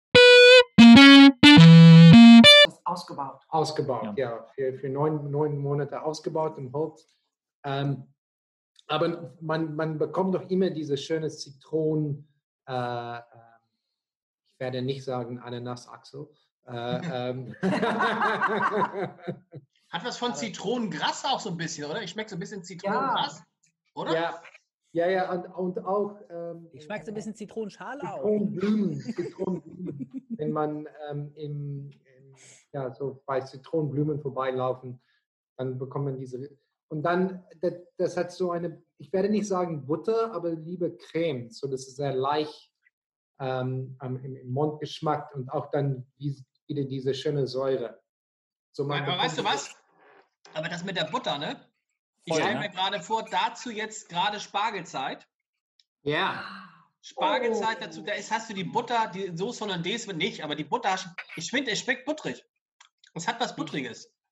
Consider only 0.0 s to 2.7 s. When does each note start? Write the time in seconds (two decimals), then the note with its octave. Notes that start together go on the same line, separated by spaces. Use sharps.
0.16 B4
0.79 A#3
0.96 C#4
1.44 D4
1.58 E3
2.13 A#3
2.44 D5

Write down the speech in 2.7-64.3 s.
was ausgebaut. ausgebaut, ja, für, für neun, neun Monate ausgebaut im Holz. Ähm, aber man, man bekommt doch immer diese schöne Zitronen, äh, ähm, ich werde nicht sagen Ananas-Axel. Äh, ähm, Hat was von Zitronengras auch so ein bisschen, oder? Ich schmecke so ein bisschen Zitronengras, oder? ja, ja, ja, und, und auch ähm, Ich schmeckt so ein bisschen Zitronenschale auch. Zitronenblumen, Zitronenblumen. Wenn man ähm, im, im, ja, so bei Zitronenblumen vorbeilaufen, dann bekommt man diese. Und dann, das, das hat so eine, ich werde nicht sagen Butter, aber liebe Creme. So, das ist sehr leicht ähm, am- im, im Mundgeschmack und auch dann wie- wieder diese schöne Säure. So, man Aber weißt du was? Aber das mit der Butter, ne? Ich Voll, stelle ne? mir gerade vor, dazu jetzt gerade Spargelzeit. Ja, Spargelzeit Oh. dazu, da ist, hast du die Butter, die Soße Hollandaise wird nicht, aber die Butter, ich finde, es schmeckt butterig. Es hat was Buttriges.